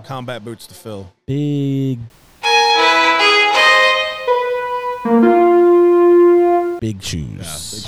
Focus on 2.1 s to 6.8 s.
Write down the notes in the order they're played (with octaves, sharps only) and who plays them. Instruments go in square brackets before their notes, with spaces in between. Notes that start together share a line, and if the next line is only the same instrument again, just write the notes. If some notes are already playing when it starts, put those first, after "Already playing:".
[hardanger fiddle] A#4 G#5
E4 B4
G#4
C5 D#5
[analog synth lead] B4
A#3
F4